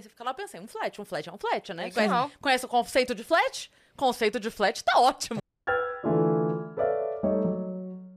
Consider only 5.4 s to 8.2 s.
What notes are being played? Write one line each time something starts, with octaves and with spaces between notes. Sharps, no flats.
B4 G5 E6 F6 G#6 A6
D3 E3 A3 F4 F#4 D5
A4 B4 C#5 D5 E5 F5
G3 A3 D#4 C#5 D#5
F#3